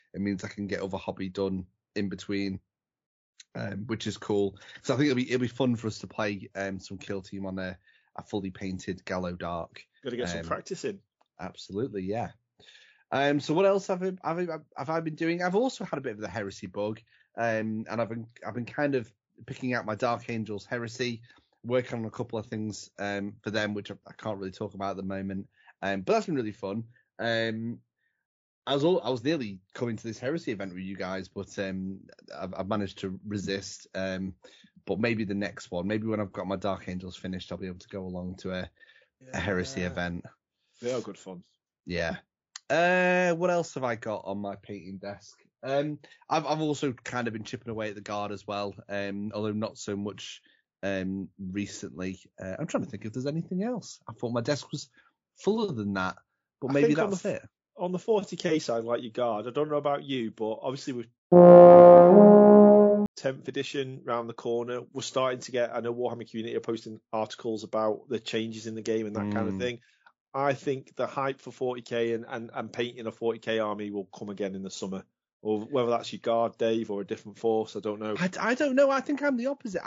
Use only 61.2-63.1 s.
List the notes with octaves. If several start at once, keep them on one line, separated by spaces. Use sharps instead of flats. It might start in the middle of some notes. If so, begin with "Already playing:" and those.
F3
G#3